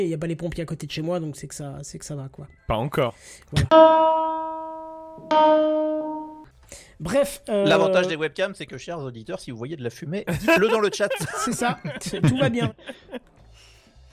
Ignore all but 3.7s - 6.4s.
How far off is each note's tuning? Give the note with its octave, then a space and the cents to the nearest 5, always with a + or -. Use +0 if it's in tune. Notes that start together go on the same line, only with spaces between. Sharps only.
D#4 +45
D#4 -15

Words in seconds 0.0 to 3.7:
Il y a pas les pompiers à côté de chez moi, donc c'est que ça, c'est que ça va quoi. Pas encore.